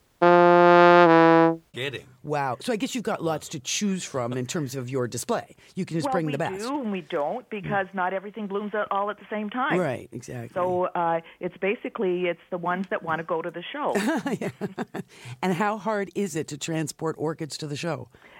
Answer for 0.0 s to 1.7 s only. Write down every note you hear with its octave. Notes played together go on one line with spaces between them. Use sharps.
F3
E3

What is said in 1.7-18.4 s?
kidding. Wow. So I guess you've got lots to choose from in terms of your display. You can just well, bring the best. We do and we don't because not everything blooms out all at the same time. Right, exactly. So uh, it's basically it's the ones that want to go to the show. and how hard is it to transport orchids to the show?